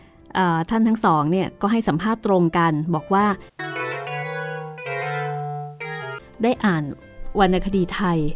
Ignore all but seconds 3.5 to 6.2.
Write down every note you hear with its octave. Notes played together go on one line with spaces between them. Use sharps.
D3 E4 F#4
C#3
A4 B4
C3
C#3 A#4 C5
D3 B4 C#5
D#3
B4
C#3 A#4 C5
D3 A4 B4
D#3 G#4 A#4
C3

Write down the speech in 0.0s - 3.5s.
ท่านทั้งสองเนี่ยก็ให้สัมภาษณ์ตรงกัน บอกว่า